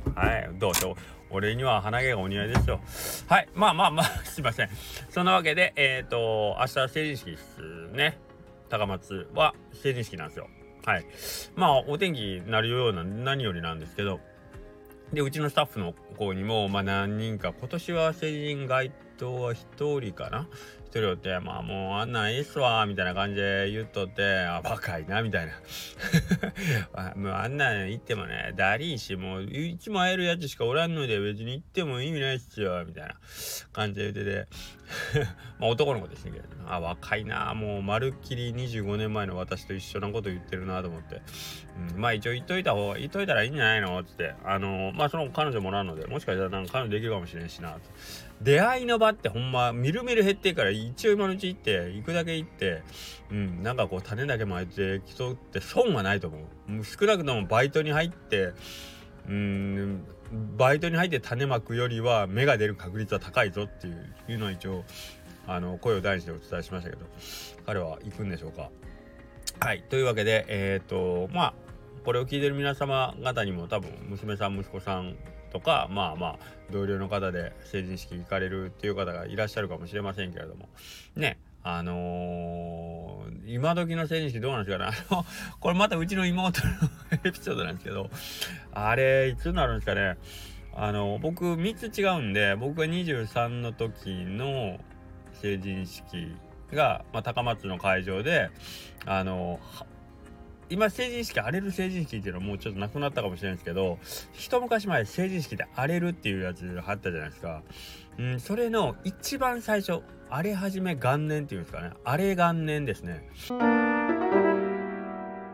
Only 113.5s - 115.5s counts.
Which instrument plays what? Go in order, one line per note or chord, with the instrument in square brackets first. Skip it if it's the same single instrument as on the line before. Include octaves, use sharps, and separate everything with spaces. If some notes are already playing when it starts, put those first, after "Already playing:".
Already playing: [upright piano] B3
[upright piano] A#3 A#4 [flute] D4
[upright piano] E4
F#4
[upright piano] G3 G4 [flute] E4
[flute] E4